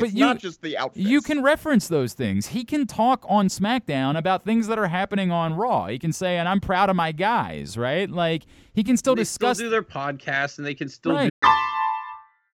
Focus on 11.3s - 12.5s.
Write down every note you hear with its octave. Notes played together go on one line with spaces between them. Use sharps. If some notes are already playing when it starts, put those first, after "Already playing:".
A5 B5 C6 D6 A6 B6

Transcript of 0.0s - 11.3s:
but it's you- not just the outfits. You can reference those things. He can talk on SmackDown about things that are happening on Raw. He can say, "And I'm proud of my guys," right? Like he can still they discuss. still do their podcast and they can still Right.